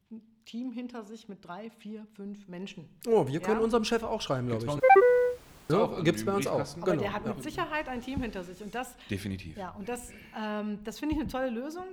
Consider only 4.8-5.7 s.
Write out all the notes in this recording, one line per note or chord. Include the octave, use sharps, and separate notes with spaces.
C5
G5
G4
B4